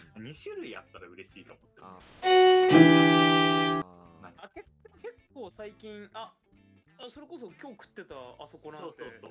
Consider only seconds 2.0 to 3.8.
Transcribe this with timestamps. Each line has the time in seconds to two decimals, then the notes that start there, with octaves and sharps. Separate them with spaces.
2.24 F#4
2.71 D3 E3 G4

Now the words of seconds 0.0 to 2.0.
2種類あったら嬉しいと思ってます。